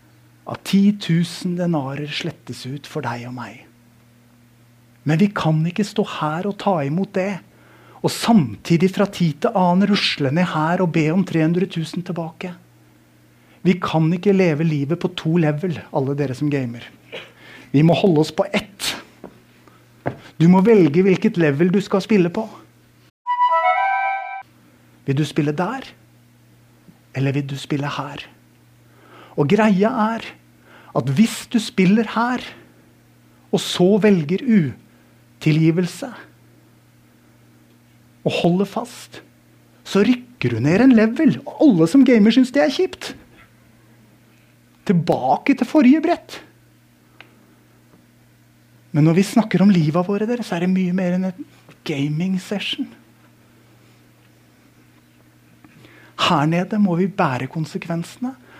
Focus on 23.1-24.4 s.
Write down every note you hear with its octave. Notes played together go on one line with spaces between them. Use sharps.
B5
B5
E5
F#5
G5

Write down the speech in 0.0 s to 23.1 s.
at 10 000 denarer slettes ut for deg og meg. Men vi kan ikke stå her og ta imot det, og samtidig fra tid til annen rusle ned her og be om 300 000 tilbake. Vi kan ikke leve livet på to level, alle dere som gamer. Vi må holde oss på ett. Du må velge hvilket level du skal spille på.